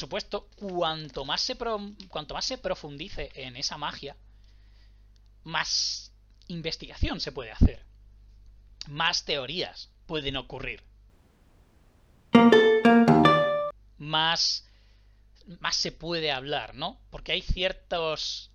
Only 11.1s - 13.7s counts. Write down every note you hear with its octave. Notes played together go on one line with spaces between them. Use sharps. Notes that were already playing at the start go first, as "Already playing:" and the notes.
A#3
A4
A#3
D#2
D5